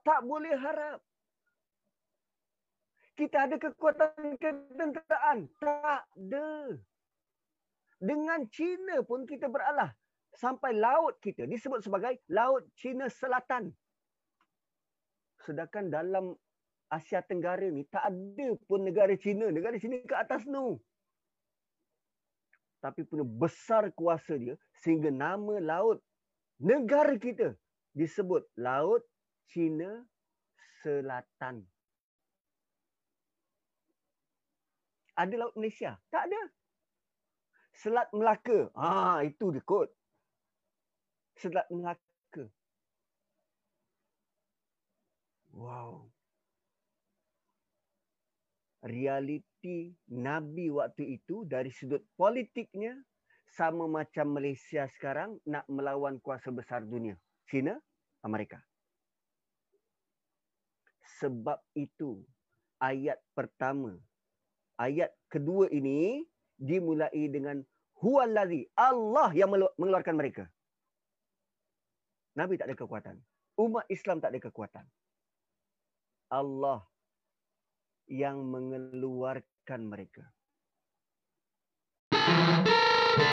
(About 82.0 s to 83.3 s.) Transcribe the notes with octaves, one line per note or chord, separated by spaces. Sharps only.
G#4 A5
E3 F3
A4 A#4
D2 A4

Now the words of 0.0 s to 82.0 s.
Tak boleh harap kita ada kekuatan ketenteraan. Tak ada. Dengan China pun kita beralah. Sampai laut kita disebut sebagai Laut China Selatan. Sedangkan dalam Asia Tenggara ni tak ada pun negara China. Negara China ke atas tu. Tapi punya besar kuasa dia sehingga nama laut negara kita disebut Laut China Selatan. Ada Laut Malaysia? Tak ada. Selat Melaka. Ah, itu dia kod. Selat Melaka. Wow. Realiti Nabi waktu itu dari sudut politiknya sama macam Malaysia sekarang nak melawan kuasa besar dunia. China, Amerika. Sebab itu ayat pertama, ayat kedua ini dimulai dengan huwallazi Allah yang mengeluarkan mereka. Nabi tak ada kekuatan. Umat Islam tak ada kekuatan. Allah yang mengeluarkan mereka.